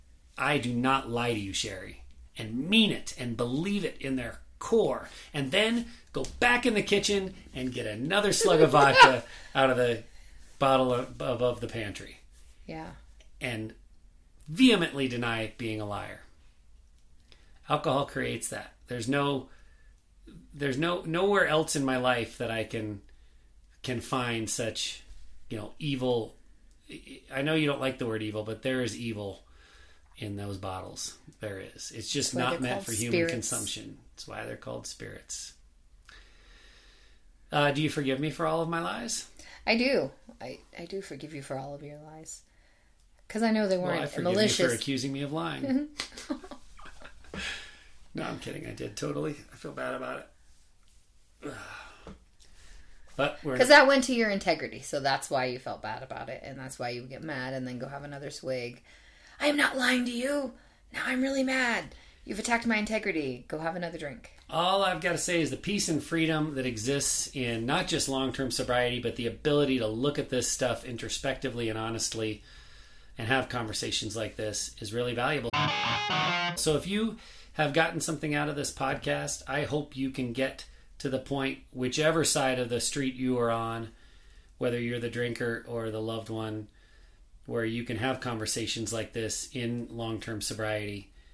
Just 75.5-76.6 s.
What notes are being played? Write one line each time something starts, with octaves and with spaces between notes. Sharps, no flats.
G#2 D3
D4 G#4
B1 A#2
G#4
D#3 F#3
F3